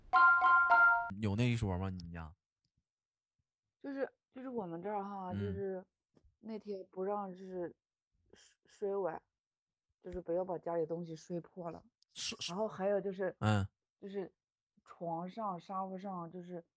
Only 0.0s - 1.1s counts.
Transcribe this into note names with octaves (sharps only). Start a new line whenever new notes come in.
F#5 C6 F6
F#5 C6 F6
F5 A#5 F6